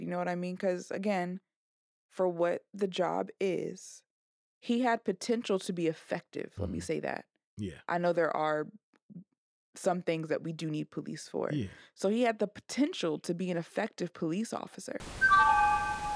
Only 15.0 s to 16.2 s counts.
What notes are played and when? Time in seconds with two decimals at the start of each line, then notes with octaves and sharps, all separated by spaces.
15.22 G6
15.30 D6
15.38 A5
15.47 G#5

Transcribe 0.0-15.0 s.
You know what I mean? Because again, for what the job is, he had potential to be effective. Let me Mhm. say that. Yeah, I know there are some things that we do need police for. yeah, So he had the potential to be an effective police officer.